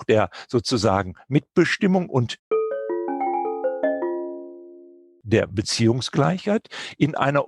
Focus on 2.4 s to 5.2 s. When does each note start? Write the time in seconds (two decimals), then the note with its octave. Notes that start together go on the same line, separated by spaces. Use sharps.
2.51 A4
2.71 C#5
2.89 F4
3.08 C#4 G#5
3.20 G5
3.26 F4
3.33 G#5
3.45 A4
3.64 C5
3.83 C#4 D#5
4.02 F4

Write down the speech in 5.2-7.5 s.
der Beziehungsgleichheit in einer